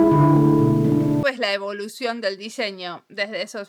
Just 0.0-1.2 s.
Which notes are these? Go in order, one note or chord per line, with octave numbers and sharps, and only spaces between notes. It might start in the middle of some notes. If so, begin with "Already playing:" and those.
Already playing: G#3 E4
D3
A3
B2
G#3 D4
D4
C3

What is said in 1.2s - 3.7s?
ves la evolución del diseño desde esos